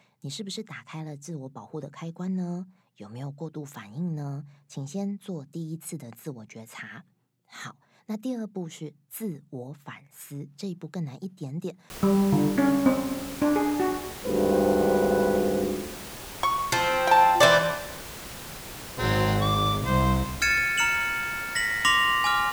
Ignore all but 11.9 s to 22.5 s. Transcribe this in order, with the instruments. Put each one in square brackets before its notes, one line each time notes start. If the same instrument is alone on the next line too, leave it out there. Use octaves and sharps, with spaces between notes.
[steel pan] G3
D3
C#4
C4
D4
G#4
F#4
[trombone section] G#1 D2 G2 F4 B4 C5
[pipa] C#6
[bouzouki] F3 C4
[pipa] G5 A5
[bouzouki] E3 C5 D5
[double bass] G#1 [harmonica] F#3 C4
[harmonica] D6
[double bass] C2 [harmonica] C5
[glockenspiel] F6 G#6 A6 C#7 D#7 E7
A#5 F6 C#7 E7 F#7
A#6 B6 F#7
C6 D6 A#6 F7 F#7
G#5 D6 F6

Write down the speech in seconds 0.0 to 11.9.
你是不是打开了自我保护的开关呢？有没有过度反应呢？请先做第一次的自我觉察。好，那第二步是自我反思，这一步更难一点点。